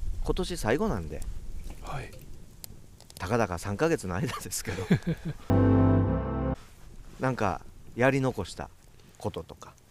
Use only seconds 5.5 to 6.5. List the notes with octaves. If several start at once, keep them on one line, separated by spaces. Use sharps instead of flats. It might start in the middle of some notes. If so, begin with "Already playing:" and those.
Already playing: G1 G2 E3 A3 C4
C2 C3 E3 A3 C4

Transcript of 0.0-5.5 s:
今年最後なんで。はい たかだか3ヶ月の間ですけど